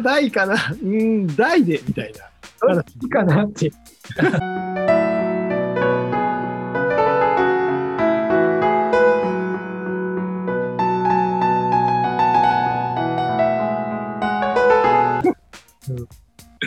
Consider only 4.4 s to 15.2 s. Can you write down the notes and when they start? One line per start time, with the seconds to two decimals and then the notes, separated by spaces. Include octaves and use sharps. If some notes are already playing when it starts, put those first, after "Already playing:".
Already playing: F#3 F#5
4.56 F#3
4.76 D5
4.88 A2 E5
5.19 F#3
5.50 B2 D5
5.76 B4
5.81 B2 C#5
6.12 B2 G#4
6.43 F#3
6.75 C#3 B4
6.90 D5
6.98 A4
7.06 C#3 B4
7.21 G#4
7.37 C#3 F#4
7.68 C#3
7.98 A2 E4
8.30 E3 F#4
8.61 A2 G#4
8.92 G#3 B4
9.23 F#3
9.54 F#3
9.86 F#3
10.17 F#3
10.47 B2 B4
10.79 F#3 A5
11.05 G#5
11.10 F#3 A5
11.41 B2 A5
11.72 B2 G#5
11.88 G#5
12.04 B2 F#5
12.19 A5
12.34 B2 G#5
12.43 F#5
12.51 G#5
12.66 B2
12.97 E3 F#5
13.18 F#5
13.28 A2
13.39 E5
13.59 G#3
13.91 G#3
14.22 G#3 F#5
14.42 C#5
14.53 G#3 B4
14.70 A4
14.84 B2 G#4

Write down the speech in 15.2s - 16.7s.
うん